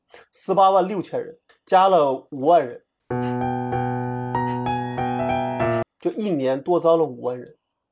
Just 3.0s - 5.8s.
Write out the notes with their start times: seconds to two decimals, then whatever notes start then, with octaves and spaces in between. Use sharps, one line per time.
3.10 B2
3.41 G5
3.72 B2 G5
4.35 B2 A#5
4.66 G#5
4.97 B2 G5
5.19 E5
5.29 G5
5.60 A#2 E5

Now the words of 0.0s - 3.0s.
十八万六千人，加了五万人，